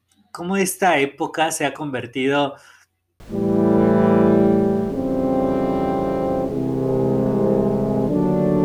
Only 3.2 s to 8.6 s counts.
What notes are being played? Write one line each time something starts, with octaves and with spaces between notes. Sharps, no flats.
A2 E3 G3
F2 C#3 E3 G3 C4
C2 C3 E3 G#3
D#2 D3 F#3 A3 D4